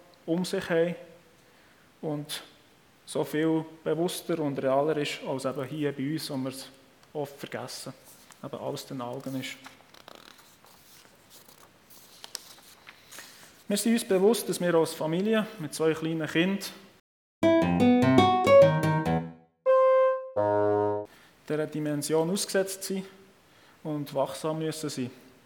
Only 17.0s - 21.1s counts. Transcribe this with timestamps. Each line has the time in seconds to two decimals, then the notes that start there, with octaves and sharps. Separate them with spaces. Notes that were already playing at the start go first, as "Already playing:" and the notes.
17.43 E4
17.62 F2
17.80 B3
18.02 C3
18.18 F#4
18.47 C#5
18.62 D#3
18.83 D#3
19.06 E2
19.66 C5
20.36 G#2